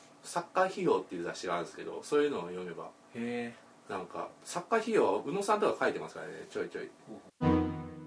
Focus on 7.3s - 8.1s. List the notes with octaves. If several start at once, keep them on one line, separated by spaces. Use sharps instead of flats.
F2 D#3 B3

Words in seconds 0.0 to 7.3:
サッカー費用っていう雑誌があるんですけどそういうのを読めばへなんかサッカー費用は宇野さんとか書いてますからねちょいちょい。